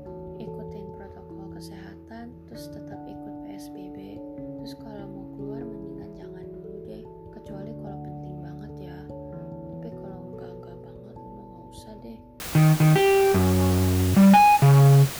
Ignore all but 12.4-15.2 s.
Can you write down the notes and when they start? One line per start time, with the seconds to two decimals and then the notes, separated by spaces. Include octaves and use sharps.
12.55 D#3
12.80 D#3
12.96 G4
13.34 F#2
14.16 G3
14.33 G#5
14.62 C#3